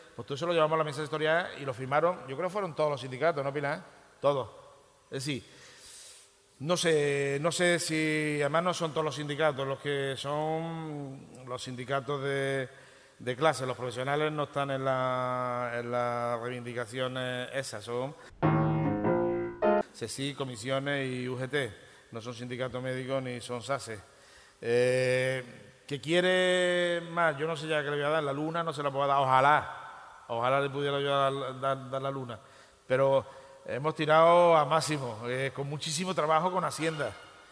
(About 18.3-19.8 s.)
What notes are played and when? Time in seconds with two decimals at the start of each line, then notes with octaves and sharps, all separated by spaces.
18.43 D#2 A2
18.85 G#2
19.04 A#1 F3
19.62 G#3 F4 A4 D#5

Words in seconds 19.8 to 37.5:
CSI, comisiones y UGT, no son sindicatos médicos ni son SASE. Eh, ¿Que quiere más? Yo no sé ya qué le voy a dar. La luna no se la puedo dar, ojalá. Ojalá le pudiera ayudar a dar, la luna. Pero hemos tirado a máximo, eh, con muchísimo trabajo con Hacienda,